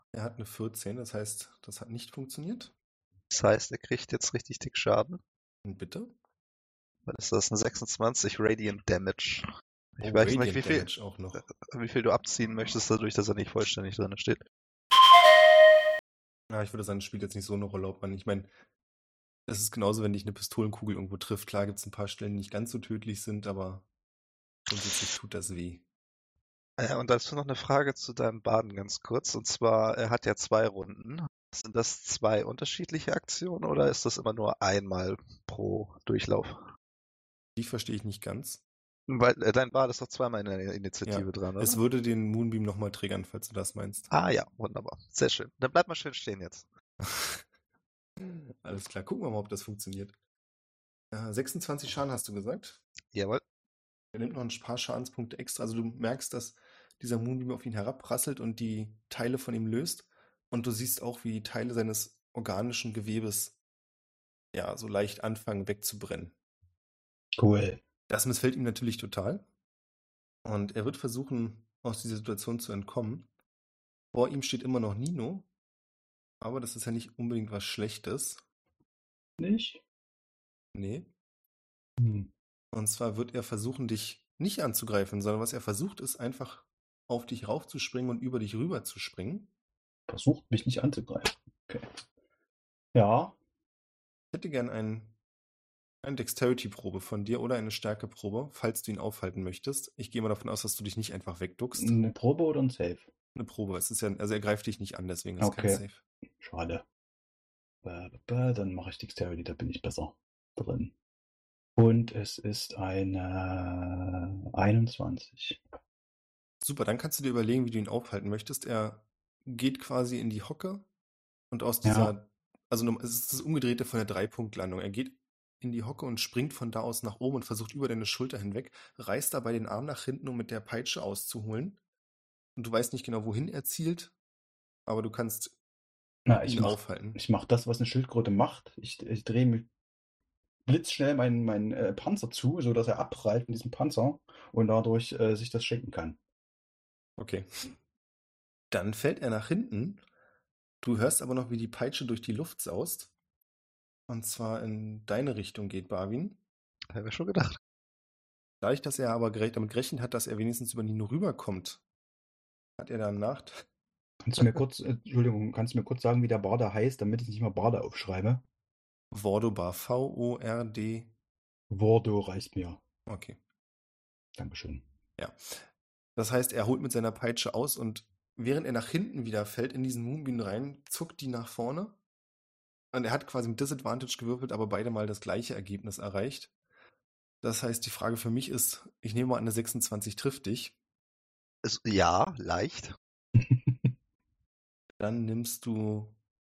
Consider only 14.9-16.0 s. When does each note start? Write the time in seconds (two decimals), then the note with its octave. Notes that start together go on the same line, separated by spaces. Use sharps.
14.92 C6
15.02 C6
15.13 F5
15.23 D#5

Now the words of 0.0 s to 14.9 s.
Er hat eine 14, das heißt, das hat nicht funktioniert. Das heißt, er kriegt jetzt richtig dick Schaden. Und bitte? Dann ist das eine 26 Radiant Damage. Ich Oh, weiß nicht, Radiant wie viel, noch. wie viel du abziehen möchtest, dadurch, dass er nicht vollständig drin steht.